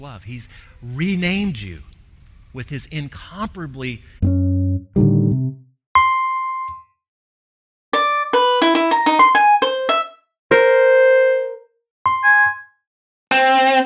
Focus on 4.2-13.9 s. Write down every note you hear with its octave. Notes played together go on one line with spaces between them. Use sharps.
F#2 C4 C#4
A2 D3 D#3 G3
C3
C6
D5
B4
E4
E4
A#5
D#4
C6
G#5
C5
E5
A#4 C5
C6
G#5
C4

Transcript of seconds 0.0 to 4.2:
love. He's renamed you with His incomparably